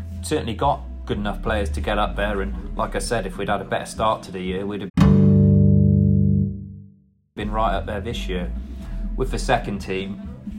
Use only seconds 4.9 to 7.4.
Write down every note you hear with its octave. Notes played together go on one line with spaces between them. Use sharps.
D2 G2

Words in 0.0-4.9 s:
certainly got good enough players to get up there. And like I said, if we'd had a better start to the year, we'd have